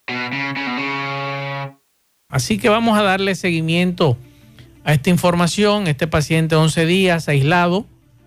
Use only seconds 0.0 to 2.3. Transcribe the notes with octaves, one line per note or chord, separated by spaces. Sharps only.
B2
C#3
C#3
B2
C#3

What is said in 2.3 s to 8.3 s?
Así que vamos a darle seguimiento a esta información. Este paciente 11 días aislado